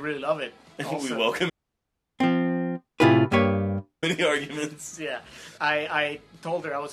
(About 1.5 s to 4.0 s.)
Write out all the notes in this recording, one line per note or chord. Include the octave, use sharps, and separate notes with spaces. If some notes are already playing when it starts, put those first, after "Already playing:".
F3 C4
A2 C3 E4 F4 G#4 B4
G2 A#3 G4 B4 C#5